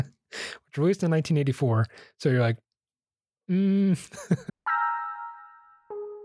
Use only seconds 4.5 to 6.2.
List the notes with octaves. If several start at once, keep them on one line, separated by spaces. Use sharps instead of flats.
G#5 A#5 E6 F6 G6 A#6
G#4